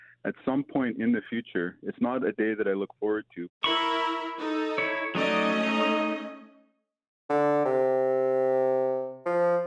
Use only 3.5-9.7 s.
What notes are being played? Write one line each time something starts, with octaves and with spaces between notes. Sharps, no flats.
E4 A#4 E5 B5 C#6
D#4 A4
E4 C#5
F#3 A3 C#4 D#4 D5 D#5
D#4
D3
C3
F3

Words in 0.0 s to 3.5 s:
at some point in the future, it's not a day that I look forward to,